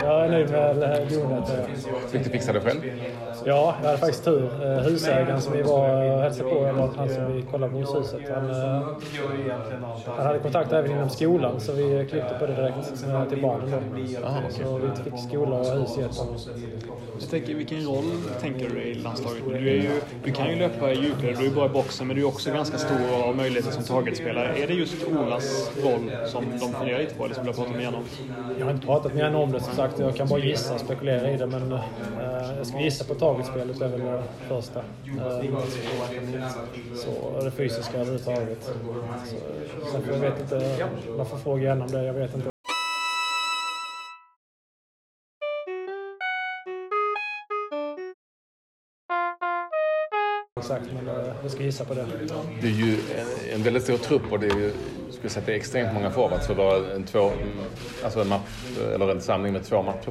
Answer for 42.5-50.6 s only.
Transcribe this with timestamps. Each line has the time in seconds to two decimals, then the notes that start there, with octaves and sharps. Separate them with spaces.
42.66 B5 E6
45.42 D5
45.67 F#4
45.88 G4
46.21 F#5
46.66 F#4
46.92 G#4
47.16 G#5
47.50 G#4
47.71 D4
47.97 F#4
49.10 F4
49.42 F4
49.72 D#5
50.12 G#4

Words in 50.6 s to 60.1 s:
exakt men eh, jag ska gissa på det. Det är ju en, en väldigt stor trupp och det är ju, skulle säga att det är extremt många forwards för att vara en, två, alltså en match, eller en samling med två matcher